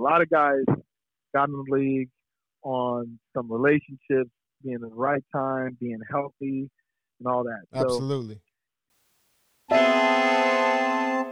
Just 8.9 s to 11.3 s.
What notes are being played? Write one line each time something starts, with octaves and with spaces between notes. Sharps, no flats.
B3 C4 G#4 E5 A5